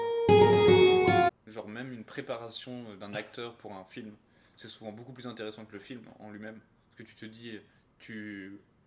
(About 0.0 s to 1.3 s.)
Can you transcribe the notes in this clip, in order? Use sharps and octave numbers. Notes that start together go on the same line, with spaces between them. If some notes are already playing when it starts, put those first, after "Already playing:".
Already playing: A#4
G#4
A#4
G#4
F#4
F4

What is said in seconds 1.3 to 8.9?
Genre même une préparation d'un acteur pour un film, c'est souvent beaucoup plus intéressant que le film en lui-même. Parce que tu te dis, tu